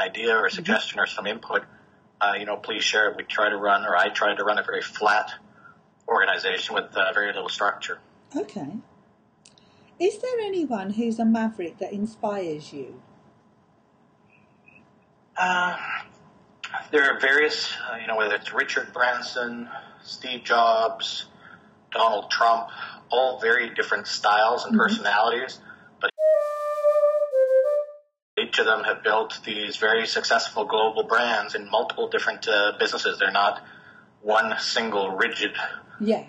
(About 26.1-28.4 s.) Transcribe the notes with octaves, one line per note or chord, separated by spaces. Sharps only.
D#5
D5
C5
C5
D5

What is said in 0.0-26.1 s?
idea or a suggestion or some input, uh, you know, please share it. We try to run, or I try to run a very flat organization with uh, very little structure. Okay. Is there anyone who's a maverick that inspires you? Uh, there are various, uh, you know, whether it's Richard Branson, Steve Jobs, Donald Trump, all very different styles and personalities, but